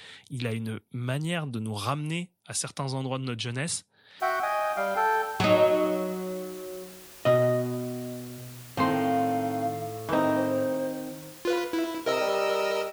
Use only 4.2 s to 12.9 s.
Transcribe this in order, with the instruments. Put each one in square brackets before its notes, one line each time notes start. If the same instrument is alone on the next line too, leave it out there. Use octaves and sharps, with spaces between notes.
[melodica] F#4 E5 F#5 G5
D#5 G5 G#5
G3 F5 G5
A4 G5
[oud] F#3 D#4
[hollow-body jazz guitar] B2 D#5
[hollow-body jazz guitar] A2 C6 [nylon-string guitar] D#3 A3 C4 [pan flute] F5
[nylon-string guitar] D#3 C4 [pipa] E3 D#4
[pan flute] C5
[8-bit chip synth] F4 B4
E4
[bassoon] C3 [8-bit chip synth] A#4 D#5 E6
[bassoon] G3